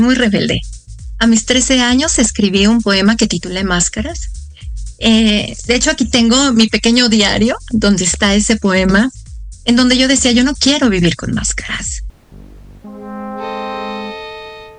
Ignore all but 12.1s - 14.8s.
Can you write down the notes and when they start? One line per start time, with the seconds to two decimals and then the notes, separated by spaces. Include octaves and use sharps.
12.32 G1
12.84 G#3 C4
13.39 A4 D#5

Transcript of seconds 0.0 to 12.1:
muy rebelde. A mis 13 años escribí un poema que titulé Máscaras. Eh, de hecho, aquí tengo mi pequeño diario donde está ese poema, en donde yo decía, yo no quiero vivir con máscaras,